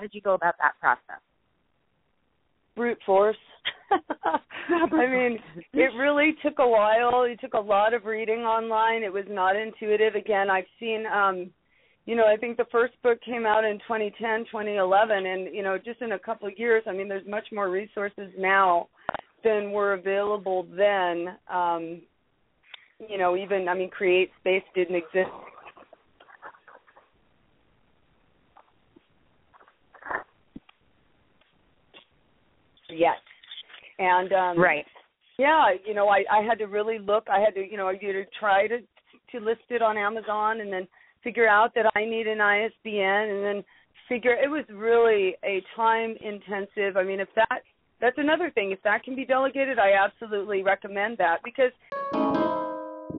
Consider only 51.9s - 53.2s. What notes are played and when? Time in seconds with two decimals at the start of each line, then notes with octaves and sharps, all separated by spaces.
51.92 C#5
52.13 A3 C#4 D#4 E4
52.34 D#4 E4 C5